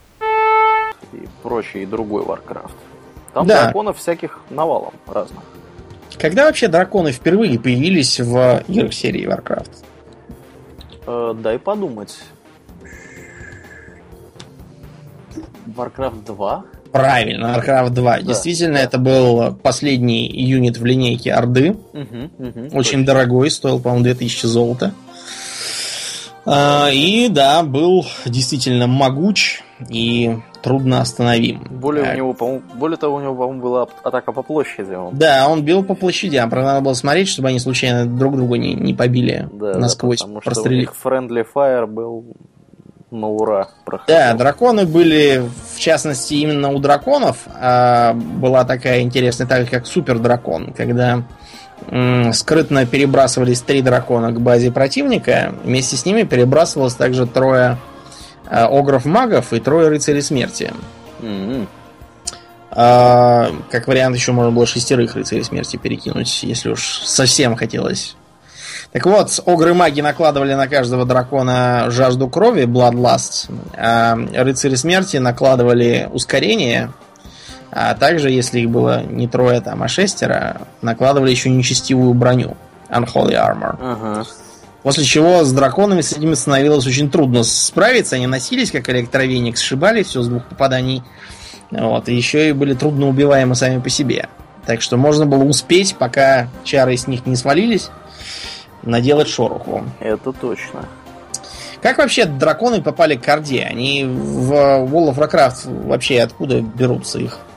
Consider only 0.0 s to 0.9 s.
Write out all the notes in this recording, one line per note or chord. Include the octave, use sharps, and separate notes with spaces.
A4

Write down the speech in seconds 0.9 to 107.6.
и прочий и другой Warcraft. Там Да. драконов всяких навалом разных. Когда вообще драконы впервые появились в играх серии Warcraft? Э, дай подумать. Warcraft 2? Правильно, Warcraft 2. Действительно, это был последний юнит в линейке Орды. Мгм, мгм, Очень дорогой, стоил, по-моему, 2000 золота. А, И да, был действительно могуч и трудно остановим. Более, у него, по более того, у него, по-моему, была атака по площади. Он, Да, он бил по площадям. Правда, надо было смотреть, чтобы они случайно друг друга не, не побили да, да, насквозь, потому что у прострелив. них Friendly Fire был на ура проходил. Да, драконы были, в частности, именно у драконов а, была такая интересная тактика, как супер дракон, когда скрытно перебрасывались три дракона к базе противника, вместе с ними перебрасывалось также трое а, огров-магов и трое рыцарей смерти. М-м. А, как вариант, еще можно было шестерых рыцарей смерти перекинуть, если уж совсем хотелось. Так вот, огры-маги накладывали на каждого дракона жажду крови, Bloodlust, а рыцари смерти накладывали ускорение, а также, если их было не трое, там, а шестеро, накладывали еще нечестивую броню, Unholy Armor. Ага. После чего с драконами с этими становилось очень трудно справиться. Они носились, как электровеник, сшибали все с двух попаданий. Вот, и еще и были трудно убиваемы сами по себе. Так что можно было успеть, пока чары с них не свалились, наделать шороху. Это точно. Как вообще драконы попали к Орде? Они в World of Warcraft вообще откуда берутся их?